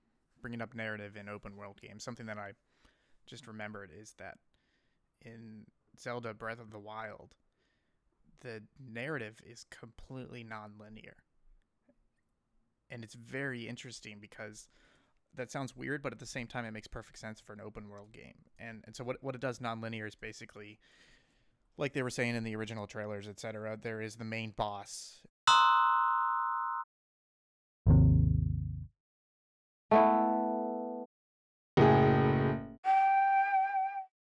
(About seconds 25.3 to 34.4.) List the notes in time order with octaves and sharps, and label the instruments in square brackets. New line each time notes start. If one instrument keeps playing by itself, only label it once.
[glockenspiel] A#5 C6 D#6 E6 F#6
[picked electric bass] G#1 D#2 C3
[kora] A3 B3 E4
[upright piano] F#1 A2 G#4
[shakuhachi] G5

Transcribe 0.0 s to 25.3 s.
bringing up narrative in open world games, something that I just remembered is that in Zelda Breath of the Wild, the narrative is completely non-linear, and it's very interesting because that sounds weird, but at the same time, it makes perfect sense for an open world game. And and so what what it does non-linear is basically like they were saying in the original trailers, etc., there is the main boss.